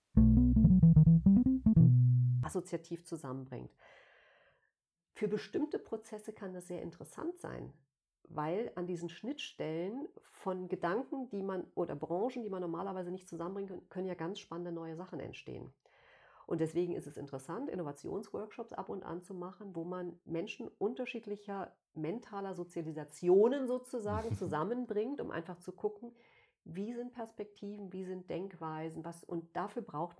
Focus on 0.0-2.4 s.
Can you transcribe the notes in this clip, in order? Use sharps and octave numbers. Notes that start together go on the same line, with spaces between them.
B1 B2 A3
B3
A3
E3
F#3
E3
D#3
E3
G3
B3
C4
A3
B2 E3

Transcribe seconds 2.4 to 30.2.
assoziativ zusammenbringt. Für bestimmte Prozesse kann das sehr interessant sein, weil an diesen Schnittstellen von Gedanken, die man oder Branchen, die man normalerweise nicht zusammenbringen kann, können ja ganz spannende neue Sachen entstehen. Und deswegen ist es interessant, Innovationsworkshops ab und an zu machen, wo man Menschen unterschiedlicher mentaler Sozialisationen sozusagen zusammenbringt, um einfach zu gucken, wie sind Perspektiven, wie sind Denkweisen, was und dafür braucht